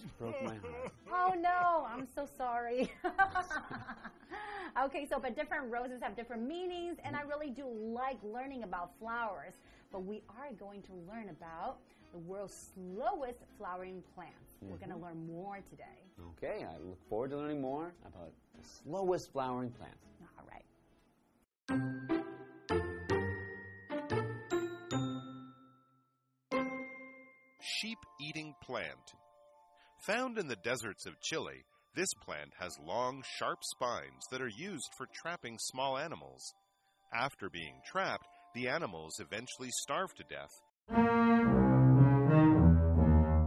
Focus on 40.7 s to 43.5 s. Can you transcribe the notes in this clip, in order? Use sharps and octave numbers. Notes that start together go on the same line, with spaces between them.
A#3
C2
C#3
D#3
E2
D#2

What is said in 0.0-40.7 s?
She broke my heart. Oh no, I'm so sorry. okay, so but different roses have different meanings, and I mm. really do like learning about flowers. But we are going to learn about the world's slowest flowering plants. We're going to mm-hmm. learn more today. Okay, I look forward to learning more about the slowest flowering plants. All right. sheep eating plant. Found in the deserts of Chile, this plant has long, sharp spines that are used for trapping small animals. After being trapped, the animals eventually starve to death,